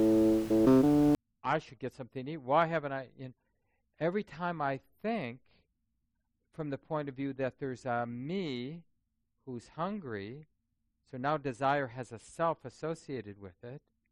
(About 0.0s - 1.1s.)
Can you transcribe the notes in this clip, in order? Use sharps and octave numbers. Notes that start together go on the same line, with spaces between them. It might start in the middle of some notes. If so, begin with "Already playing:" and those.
Already playing: A2
A2
C3
D3